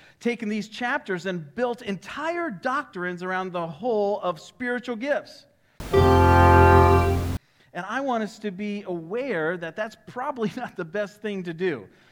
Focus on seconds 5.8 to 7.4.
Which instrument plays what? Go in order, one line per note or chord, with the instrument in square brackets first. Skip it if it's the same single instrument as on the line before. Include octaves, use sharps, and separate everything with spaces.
[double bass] F1 F2 [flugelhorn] F3 [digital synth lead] G4